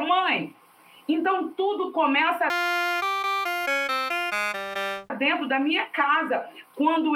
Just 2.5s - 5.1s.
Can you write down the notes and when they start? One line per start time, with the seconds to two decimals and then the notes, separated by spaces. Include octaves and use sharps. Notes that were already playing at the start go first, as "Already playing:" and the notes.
Already playing: F4
3.02 G4
3.24 G4
3.45 F4
3.67 C#4
3.89 C4
4.10 F4
4.32 G#3
4.54 G3
4.75 G3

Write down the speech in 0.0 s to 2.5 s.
mãe. Então tudo começa